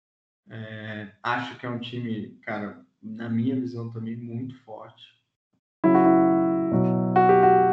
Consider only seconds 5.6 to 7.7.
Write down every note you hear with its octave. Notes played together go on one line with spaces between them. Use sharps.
C#3 F#3 E4
F#4
E4
B2 F#3
F#4
G4
F#4